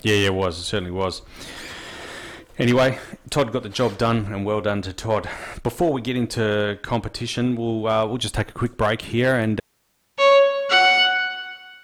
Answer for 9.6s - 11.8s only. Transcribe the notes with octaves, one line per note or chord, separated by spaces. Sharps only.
C#5
F#5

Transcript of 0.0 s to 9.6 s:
Yeah, yeah, it was. It certainly was. Anyway, Todd got the job done, and well done to Todd. Before we get into competition, we'll uh, we'll just take a quick break here, and